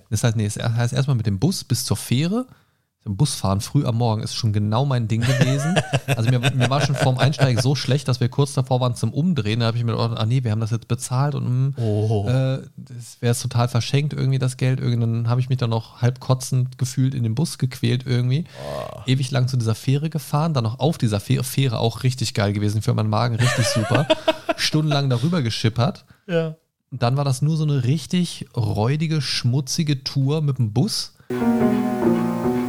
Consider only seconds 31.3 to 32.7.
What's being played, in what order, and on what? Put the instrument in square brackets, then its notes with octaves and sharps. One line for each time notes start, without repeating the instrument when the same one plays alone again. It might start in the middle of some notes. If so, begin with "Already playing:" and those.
Already playing: [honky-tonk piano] B2
A#3
B2 G#3
A#2 F3
B2